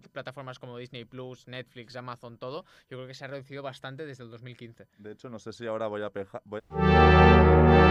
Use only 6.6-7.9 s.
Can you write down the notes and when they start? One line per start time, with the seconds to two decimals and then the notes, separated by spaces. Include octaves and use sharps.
6.72 D#2 D#3 F#3 G4 A4
7.59 G4 A4